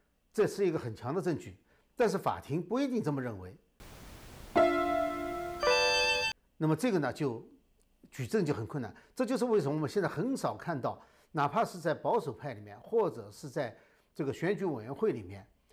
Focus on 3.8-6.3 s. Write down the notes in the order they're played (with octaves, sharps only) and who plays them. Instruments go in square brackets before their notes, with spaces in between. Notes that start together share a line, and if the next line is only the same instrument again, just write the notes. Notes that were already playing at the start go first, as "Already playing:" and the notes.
[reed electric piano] D4 [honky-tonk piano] F4 E5
[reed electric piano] B4 D5 [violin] A5 G6